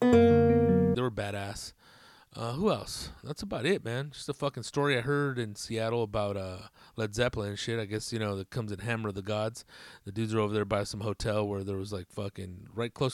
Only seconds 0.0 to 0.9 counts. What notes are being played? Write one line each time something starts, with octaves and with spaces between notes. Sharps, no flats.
B3
F#2 A#3
D3
B3
F#3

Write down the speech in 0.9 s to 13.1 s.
They were badass. Uh, who else? That's about it, man. Just a fucking story I heard in Seattle about uh, Led Zeppelin and shit. I guess you know that comes in Hammer of the Gods. The dudes are over there by some hotel where there was like fucking right close